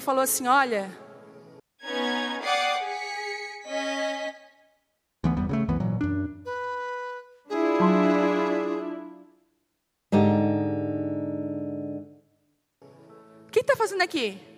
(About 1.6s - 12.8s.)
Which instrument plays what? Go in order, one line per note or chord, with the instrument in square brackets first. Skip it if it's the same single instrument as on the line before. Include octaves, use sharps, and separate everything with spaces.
[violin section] B3 C#4 D#4 A#5 G#6
D5 F#5 G5 D6 D#6 C7
G#4 B6 C#7
C#4 D#5 B6
[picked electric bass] D2 E3 B3
G1 E2 G3 B3
C#3 F#3 A3
C2 F#2 E3 B3
G#1 A#2 E3 F#3
F#2 D4
[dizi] B4
[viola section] D4 E4 F4 [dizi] G#4
[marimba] F#3 A5 C6
[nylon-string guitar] G#2 D3 D#4 G4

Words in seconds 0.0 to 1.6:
e falou assim: Olha,